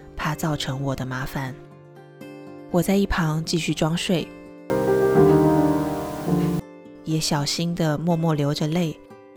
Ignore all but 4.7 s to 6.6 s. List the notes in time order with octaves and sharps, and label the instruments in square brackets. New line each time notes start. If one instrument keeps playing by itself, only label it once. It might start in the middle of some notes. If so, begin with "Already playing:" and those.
Already playing: [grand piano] C2 C3 D#3 G4 A#4 C5
G4
G4
D#2 D3 G3 G4
D#4
D#4
D4
D#2 D3 F3